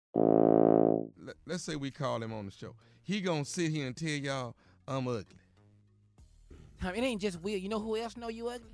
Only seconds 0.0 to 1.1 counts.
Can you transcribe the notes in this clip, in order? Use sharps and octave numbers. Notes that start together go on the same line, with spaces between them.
A1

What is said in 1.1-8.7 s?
let's say we call him on the show, he gonna sit here and tell y'all I'm ugly. I mean, it ain't just Will. You know who else know you ugly?